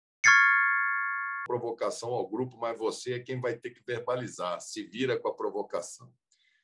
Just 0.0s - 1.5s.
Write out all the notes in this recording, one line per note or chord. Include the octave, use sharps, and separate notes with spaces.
C#6 F6 G#6 A6 C7 C#7